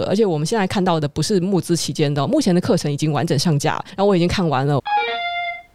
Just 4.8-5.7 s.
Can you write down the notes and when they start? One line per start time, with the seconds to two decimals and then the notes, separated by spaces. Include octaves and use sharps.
4.87 G#5
4.97 A#4
5.08 F5